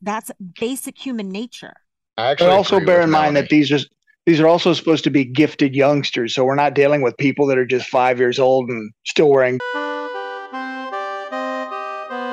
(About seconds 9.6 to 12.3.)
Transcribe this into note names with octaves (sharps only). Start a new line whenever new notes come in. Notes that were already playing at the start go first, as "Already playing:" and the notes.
Already playing: B4
D4
G4
C4 C5
G4 D5
C4 D#5
G4 D#5
B3 C5